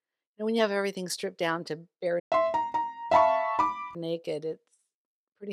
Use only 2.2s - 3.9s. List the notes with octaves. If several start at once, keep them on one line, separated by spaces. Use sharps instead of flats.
E5 C6
A#5
A#5
E5 F5 A5 B5 C#6
B5 D6